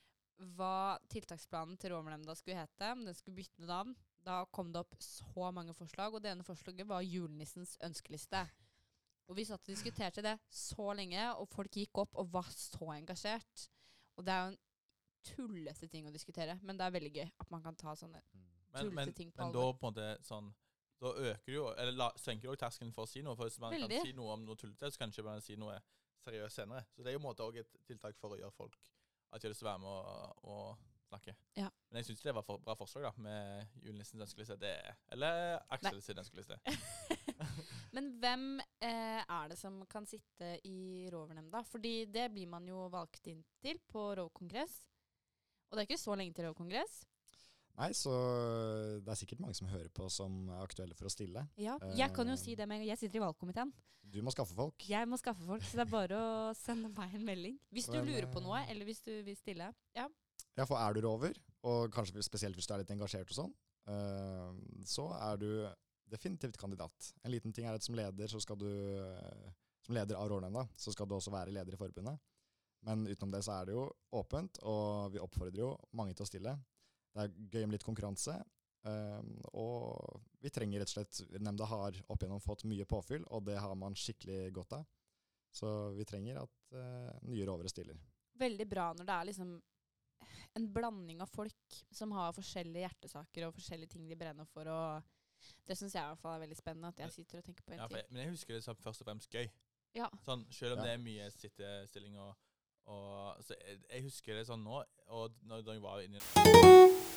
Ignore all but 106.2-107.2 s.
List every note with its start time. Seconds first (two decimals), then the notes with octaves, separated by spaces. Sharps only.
106.36 G#4
106.45 A4
106.54 A#4
106.63 F#4